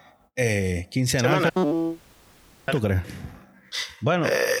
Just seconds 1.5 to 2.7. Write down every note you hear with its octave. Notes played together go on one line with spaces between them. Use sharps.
F#3
D3
E3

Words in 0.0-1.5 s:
eh, quincenal, ¿qué